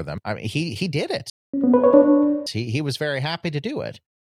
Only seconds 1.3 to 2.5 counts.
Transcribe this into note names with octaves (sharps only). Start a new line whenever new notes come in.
C#4
B3
B4
C#5
D4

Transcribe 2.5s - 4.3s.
He he was very happy to do it.